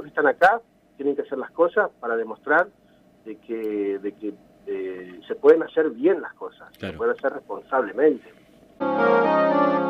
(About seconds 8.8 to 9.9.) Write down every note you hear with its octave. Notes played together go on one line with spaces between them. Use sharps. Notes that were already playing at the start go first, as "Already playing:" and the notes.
Already playing: G#2 F3 C#4
A#3 A#4
D#4 D#5
D4 D5